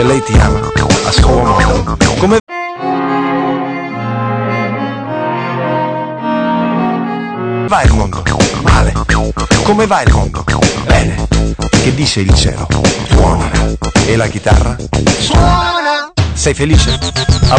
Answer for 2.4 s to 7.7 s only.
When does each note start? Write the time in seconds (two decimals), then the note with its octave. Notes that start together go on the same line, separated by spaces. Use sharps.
2.49 F4
2.77 C#3 F3 C4 F#4
3.06 G#4
3.35 F#4
3.63 F4
3.92 A#2 G#3 C4
4.48 F4
4.76 C#4
5.05 C3 F3 A#3 D#4
5.33 F4
5.61 D#4
6.18 C#3 F3 A#3 D#4
6.75 F#4
7.04 G#4
7.32 A#2 F#3 A#3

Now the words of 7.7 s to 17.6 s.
va il mondo? Male. Come va il mondo? Bene. Che dice il cielo? Suona. E la chitarra? Suona Sei felice? A